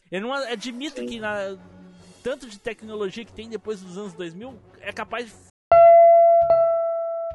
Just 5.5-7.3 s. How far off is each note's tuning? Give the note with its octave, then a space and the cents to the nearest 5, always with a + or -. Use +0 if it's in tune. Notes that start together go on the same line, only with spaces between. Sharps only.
E5 +45
E5 +20